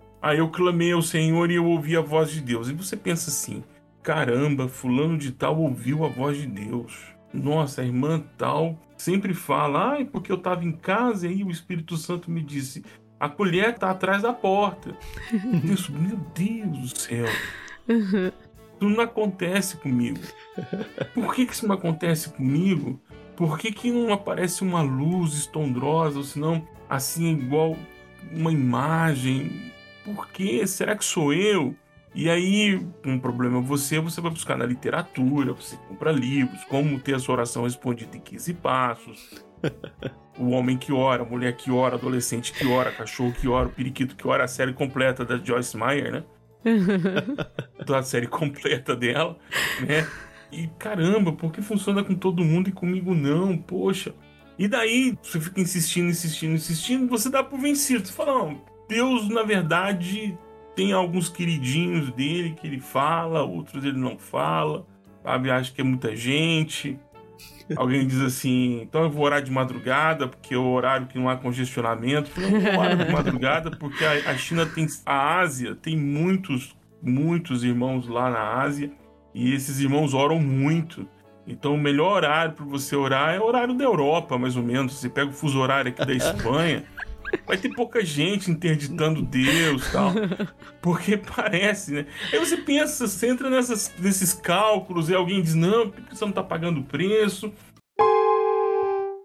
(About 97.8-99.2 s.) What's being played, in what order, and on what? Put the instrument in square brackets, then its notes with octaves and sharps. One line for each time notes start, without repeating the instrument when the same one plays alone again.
[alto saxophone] G4 [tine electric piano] A4 [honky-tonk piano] G#5 C6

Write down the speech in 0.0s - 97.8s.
Ah, eu clamei ao Senhor e eu ouvi a voz de Deus. E você pensa assim: Caramba, fulano de tal ouviu a voz de Deus. Nossa, a irmã tal sempre fala, ai, porque eu estava em casa e aí o Espírito Santo me disse, a colher está atrás da porta. Deus, meu Deus do céu. Isso não acontece comigo. Por que, que isso não acontece comigo? Por que, que não aparece uma luz estondrosa, ou senão assim igual uma imagem? Por que? Será que sou eu? E aí, um problema você, você vai buscar na literatura, você compra livros, como ter a sua oração respondida em 15 passos. o homem que ora, a mulher que ora, adolescente que ora, cachorro que ora, o periquito que ora, a série completa da Joyce Meyer, né? da série completa dela, né? E caramba, por que funciona com todo mundo e comigo não? Poxa. E daí você fica insistindo, insistindo, insistindo, você dá por vencido. Você fala, não, Deus, na verdade, tem alguns queridinhos dele que ele fala, outros ele não fala, sabe? Acha que é muita gente. Alguém diz assim, então eu vou orar de madrugada, porque é o horário que não há congestionamento. Eu não vou orar de madrugada, porque a, a China tem. A Ásia tem muitos, muitos irmãos lá na Ásia e esses irmãos oram muito. Então, o melhor horário para você orar é o horário da Europa, mais ou menos. Você pega o fuso horário aqui da Espanha, vai ter pouca gente interditando Deus tal. Porque parece, né? Aí você pensa, você entra nessas, nesses cálculos e alguém diz: não, porque você não está pagando preço?